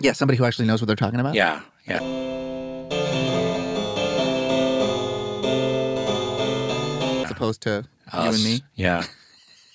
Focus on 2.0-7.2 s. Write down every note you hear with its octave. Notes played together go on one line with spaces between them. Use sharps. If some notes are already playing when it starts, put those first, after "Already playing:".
Already playing: C3 E3
D3 F3
D3
C3 E3
B2
F2 A2
F2
G#2
D3 F3
C3 E3
A2 C3
G#2 B2
A2 C3
A2
G#2 B2
A2 C3
B2 D3
C3 E3